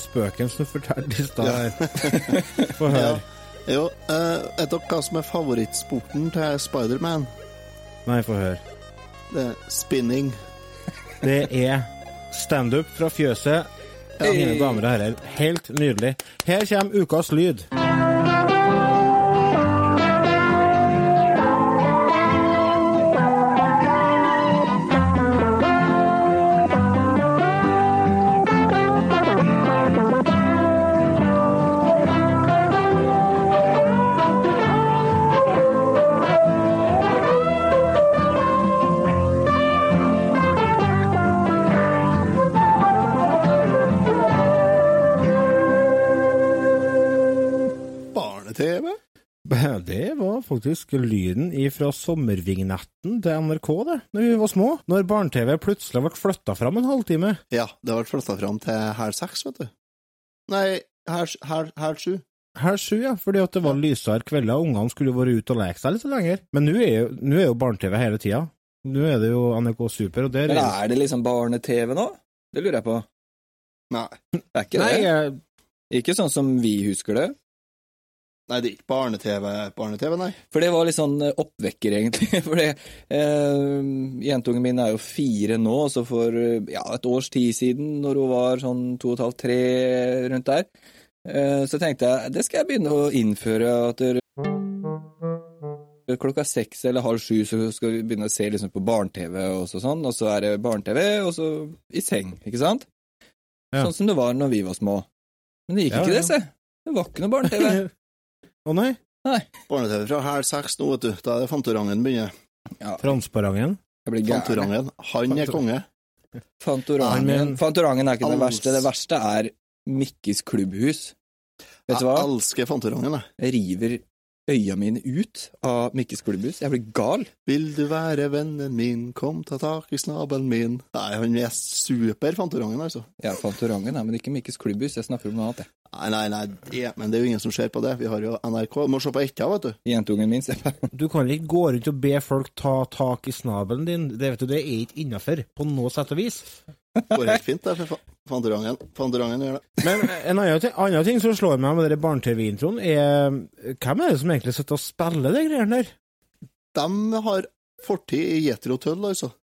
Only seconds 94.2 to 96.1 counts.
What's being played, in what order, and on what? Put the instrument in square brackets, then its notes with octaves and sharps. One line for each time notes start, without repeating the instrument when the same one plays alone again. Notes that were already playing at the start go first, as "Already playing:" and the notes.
[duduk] C#3
[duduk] D3 [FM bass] G3
[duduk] D#3
E3
D3